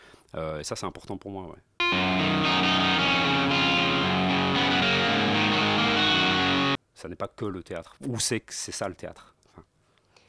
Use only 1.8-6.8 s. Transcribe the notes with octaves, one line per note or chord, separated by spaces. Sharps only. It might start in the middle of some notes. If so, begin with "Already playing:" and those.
Already playing: F4
F#2
D#3
F#2 D#4
D#4
D#3
D#4
F2 C#4
C#3
F2 F4
C#3
F#2
C#3
F#2 B3
B3
C#3 A#3
G#2
D#3
F#3
G#2 G#3
A#3
D#3
F#4
F#2
C#3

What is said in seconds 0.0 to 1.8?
Et ça c'est important pour moi, ouais.